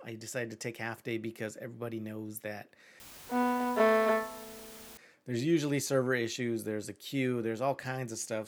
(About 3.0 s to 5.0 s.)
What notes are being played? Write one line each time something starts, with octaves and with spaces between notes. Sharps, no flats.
B3
A3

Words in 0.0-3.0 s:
I decided to take half day because everybody knows that